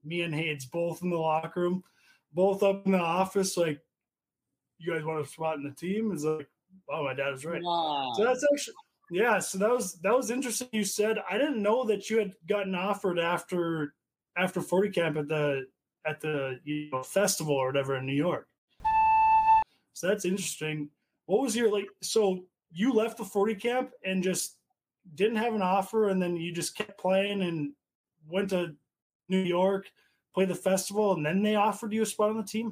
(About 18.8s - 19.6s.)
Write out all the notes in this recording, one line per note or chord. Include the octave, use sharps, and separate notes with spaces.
A5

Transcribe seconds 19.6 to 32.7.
So that's interesting. What was your like? So you left the 40 camp and just didn't have an offer, and then you just kept playing and went to New York, played the festival, and then they offered you a spot on the team.